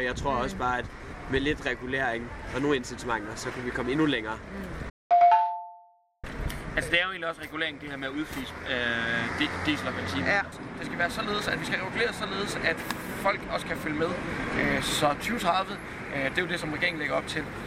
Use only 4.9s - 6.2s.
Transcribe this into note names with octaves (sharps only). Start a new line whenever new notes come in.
F5
F5
A5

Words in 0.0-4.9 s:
Jeg tror også bare, at med lidt regulering og nogle incitamenter, så kan vi komme endnu længere.